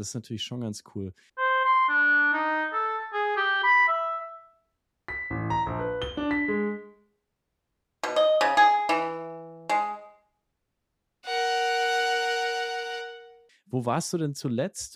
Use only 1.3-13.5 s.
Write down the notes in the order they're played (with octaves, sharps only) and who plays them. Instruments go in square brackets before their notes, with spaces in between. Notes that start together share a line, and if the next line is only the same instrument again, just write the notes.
[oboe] C5
C6
D4
D#4
A4
G#4
G4
B5
E5
[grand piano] B6
A1
A#5
A#1
B4
G7
D4
B6
G#3
[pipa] B2
D#5
C#3
G#4
E3
G#3
[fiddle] A#4 F#5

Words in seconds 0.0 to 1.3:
Das ist natürlich schon ganz cool.